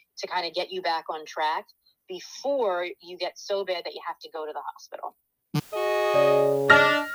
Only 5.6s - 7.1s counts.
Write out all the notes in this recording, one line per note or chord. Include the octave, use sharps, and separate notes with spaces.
F#4 G#4 D#5
C#3 D5
D4 D#5 F6 A#6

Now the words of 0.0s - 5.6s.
to kind of get you back on track before you get so bad that you have to go to the hospital.